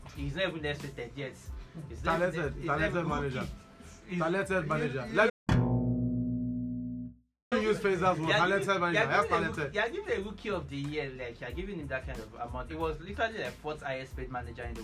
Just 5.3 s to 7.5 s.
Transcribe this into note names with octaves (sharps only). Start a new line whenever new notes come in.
A#1 B2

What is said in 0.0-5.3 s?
he's not even next rated yet He's Talented, he's talented manager. rookie. Talented manager. you Let